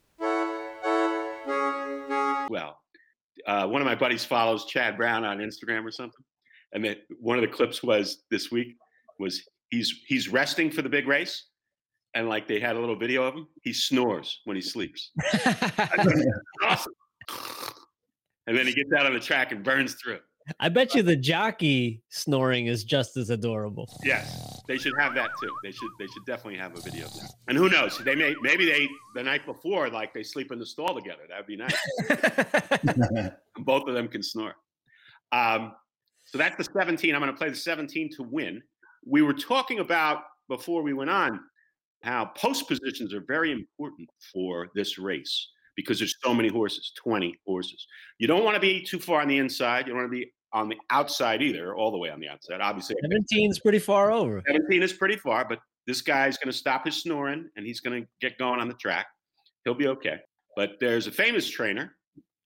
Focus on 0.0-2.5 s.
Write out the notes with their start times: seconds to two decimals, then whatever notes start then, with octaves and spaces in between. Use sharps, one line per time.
0.20 E4 A4 C#5 F#5
0.82 E4 A4 C#5 F#5
1.46 C#4 G#4 C#5
2.09 C#4 G#4 C#5